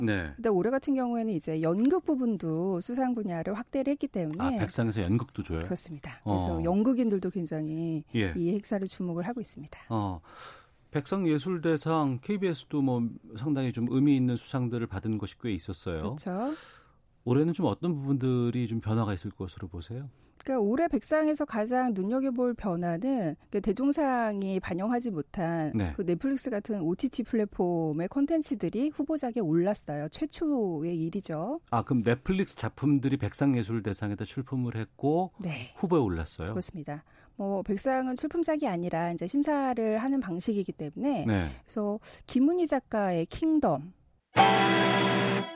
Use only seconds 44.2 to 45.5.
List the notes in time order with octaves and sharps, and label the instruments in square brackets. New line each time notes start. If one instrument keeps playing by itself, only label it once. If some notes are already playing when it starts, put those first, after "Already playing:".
[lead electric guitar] B1 G3 [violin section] E4 F#5 G#6 [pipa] A4 C#5 G5